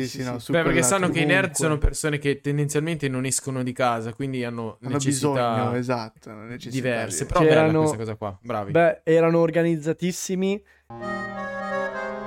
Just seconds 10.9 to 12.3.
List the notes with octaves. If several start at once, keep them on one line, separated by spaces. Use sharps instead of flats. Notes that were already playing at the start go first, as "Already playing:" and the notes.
Already playing: A#2
G3 D#5
G3
C#5
G3
D#5
C3 C#5
G#3 C5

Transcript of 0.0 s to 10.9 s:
Sì, sì, sì, no, sì. Beh, perché sanno che i nerd ovunque. sono persone che tendenzialmente non escono di casa, quindi hanno, hanno necessità bisogno, esatto, necessità diverse. di- Però bella C'erano- questa cosa qua, bravi. Beh, erano organizzatissimi.